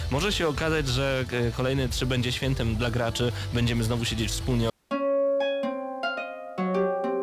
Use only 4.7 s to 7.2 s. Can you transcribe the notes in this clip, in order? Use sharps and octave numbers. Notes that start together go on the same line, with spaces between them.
C#4
G#5
C4
F5
D#5
F#3
G4
C4